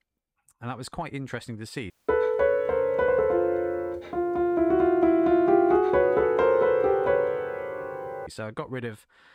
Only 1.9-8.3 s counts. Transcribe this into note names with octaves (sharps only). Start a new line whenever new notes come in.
A4 B4
B4 C#5
A#4 C5
B4
C5
A4 B4
F4
F4
F4
E4
F#4
F4
E4
F4
F4 G4
F#4 G#4
B4 C#5
A4 B4
A#4 C5
A4 B4
G4 A4
B4 C#5